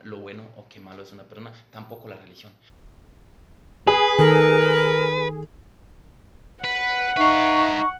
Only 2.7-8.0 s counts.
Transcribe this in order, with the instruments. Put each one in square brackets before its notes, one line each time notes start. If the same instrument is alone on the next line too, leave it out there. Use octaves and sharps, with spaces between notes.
[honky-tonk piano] G#4 [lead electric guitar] B4
[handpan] D#3 A4 [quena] A#4
[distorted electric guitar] B4 [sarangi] F#5
[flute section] D#4 E5 [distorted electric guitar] B4 F5 [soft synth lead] C#6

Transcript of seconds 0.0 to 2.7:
lo bueno o qué malo es una persona, tampoco la religión.